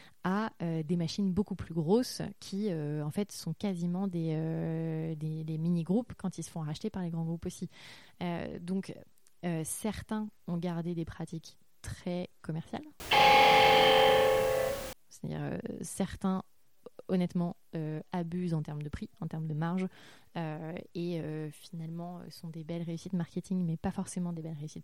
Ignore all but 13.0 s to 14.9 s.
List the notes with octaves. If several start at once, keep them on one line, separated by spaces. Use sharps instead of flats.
A4 C5 C#5 E5 G5 G#5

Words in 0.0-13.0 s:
à des machines beaucoup plus grosses qui, en fait, sont quasiment des, des, des mini-groupes quand ils se font racheter par les grands groupes aussi. Donc, certains ont gardé des pratiques très commerciales,